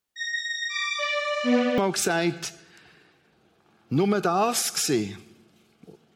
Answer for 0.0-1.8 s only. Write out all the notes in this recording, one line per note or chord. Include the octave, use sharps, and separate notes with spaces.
A#6
D6
D5
B3